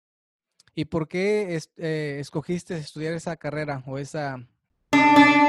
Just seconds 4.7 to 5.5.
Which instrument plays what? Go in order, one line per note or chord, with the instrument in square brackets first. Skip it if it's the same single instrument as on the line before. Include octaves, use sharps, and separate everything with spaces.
[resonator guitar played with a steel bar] D4
D4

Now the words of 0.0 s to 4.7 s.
¿Y por qué eh, escogiste estudiar esa carrera o esa,